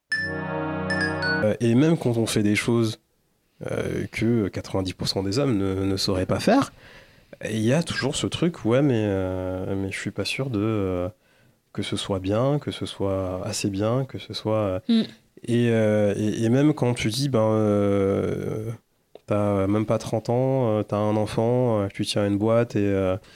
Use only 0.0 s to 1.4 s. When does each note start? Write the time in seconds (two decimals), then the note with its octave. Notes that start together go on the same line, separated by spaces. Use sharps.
0.12 F#2 D#3 F#3 C#4 A6
0.90 A6
1.01 G#6
1.22 F#6